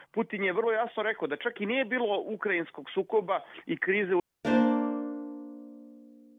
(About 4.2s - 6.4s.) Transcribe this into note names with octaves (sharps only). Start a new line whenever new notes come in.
A#3 D4 C5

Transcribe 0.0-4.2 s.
Putin je vrlo jasno rekao da čak i nije bilo ukrajinskog sukoba i krize u